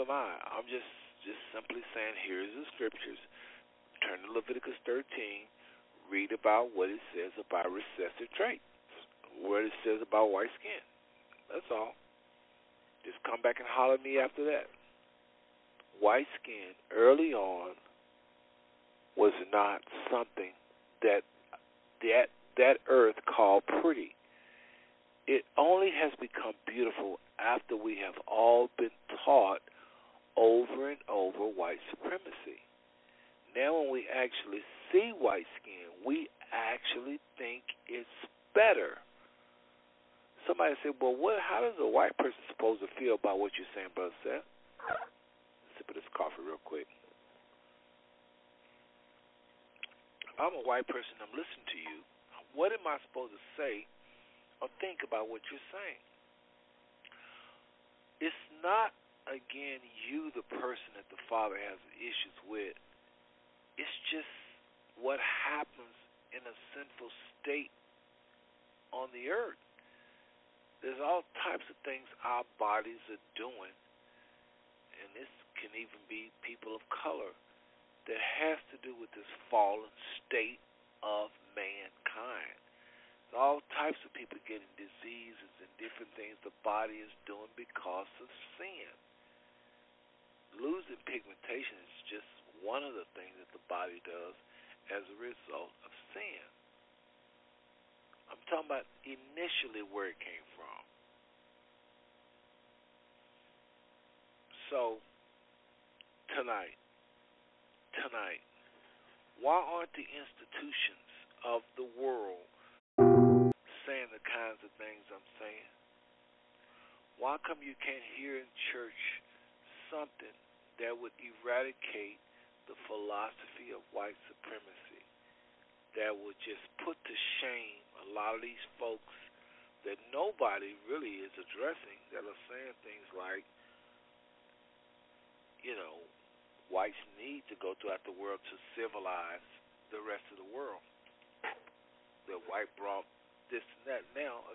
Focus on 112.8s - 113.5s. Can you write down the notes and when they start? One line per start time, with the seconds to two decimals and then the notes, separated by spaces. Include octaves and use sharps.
112.98 B2 F4 G4
113.14 B2
113.29 B2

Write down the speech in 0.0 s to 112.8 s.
am I? I'm just, just simply saying, here's the Scriptures. Turn to Leviticus 13 read about what it says about recessive traits, what it says about white skin. That's all. Just come back and holler at me after that. White skin early on was not something that that that earth called pretty. It only has become beautiful after we have all been taught over and over white supremacy. Now when we actually see white skin, we actually think it's better. Somebody said, well, what, how does a white person supposed to feel about what you're saying, Brother Seth? Sip of this coffee real quick. I'm a white person, I'm listening to you. What am I supposed to say or think about what you're saying? It's not, again, you, the person that the Father has issues with. It's just what happens in a sinful state on the earth. There's all types of things our bodies are doing, and this can even be people of color, that has to do with this fallen state of mankind. All types of people getting diseases and different things the body is doing because of sin. Losing pigmentation is just one of the things that the body does as a result of sin. I'm talking about initially where it came from. So, tonight, tonight, why aren't the institutions of the world